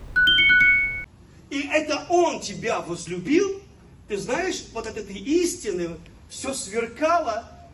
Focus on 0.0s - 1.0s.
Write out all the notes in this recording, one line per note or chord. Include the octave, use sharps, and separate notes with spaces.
F#6
G7
C#7
F#6
C#7